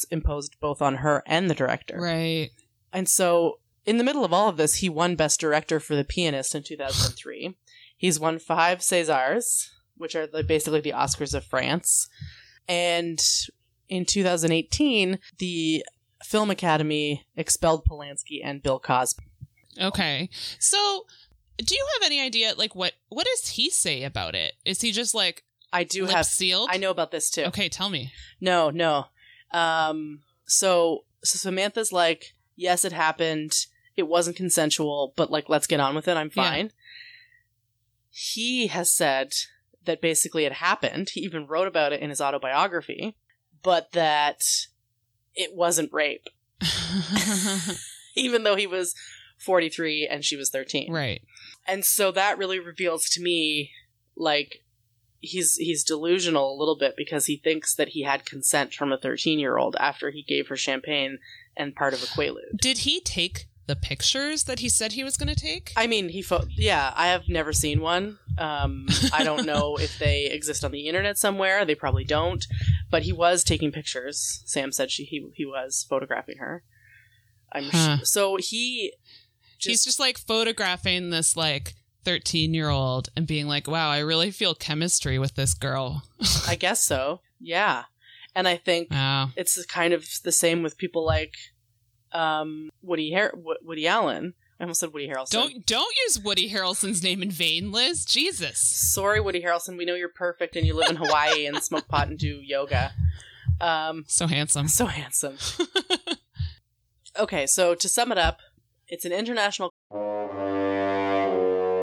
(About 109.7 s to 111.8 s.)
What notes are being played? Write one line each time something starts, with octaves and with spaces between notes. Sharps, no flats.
G#2
G2
F#2